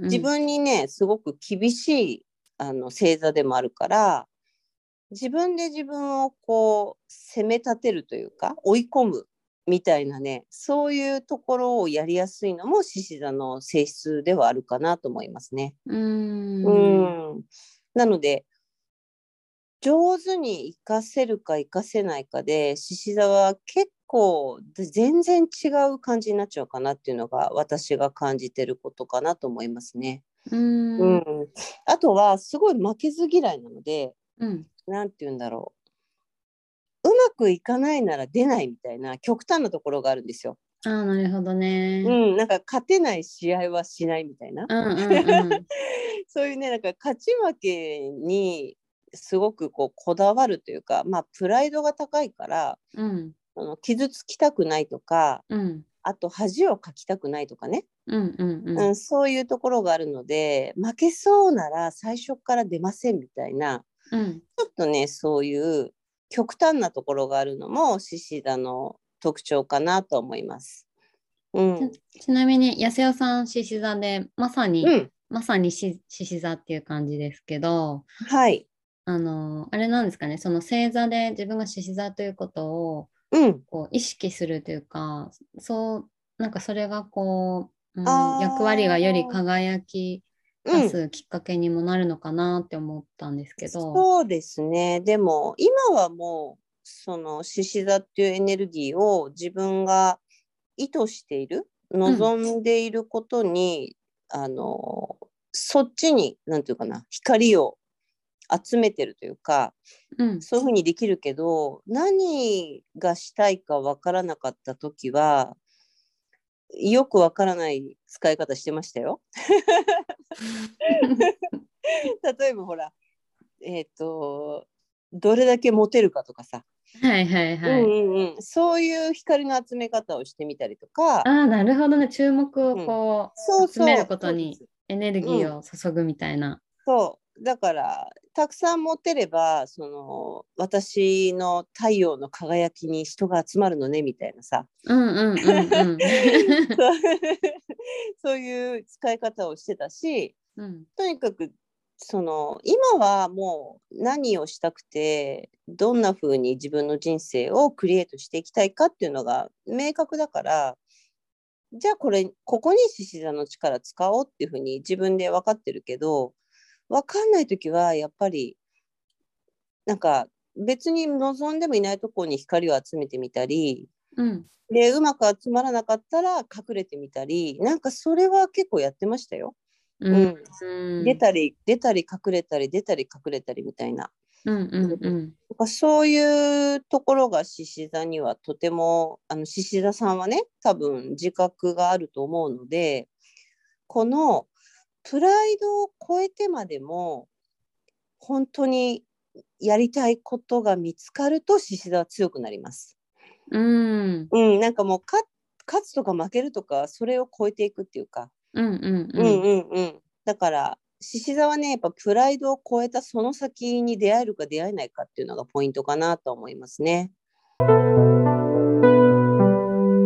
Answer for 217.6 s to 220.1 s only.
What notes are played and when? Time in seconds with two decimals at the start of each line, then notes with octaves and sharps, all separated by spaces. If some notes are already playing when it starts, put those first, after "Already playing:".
Already playing: B2 B4 C5 E5
217.68 B3 A4
217.97 B2
218.26 D4
218.54 B2
218.83 B3 B4
219.11 B2
219.39 G3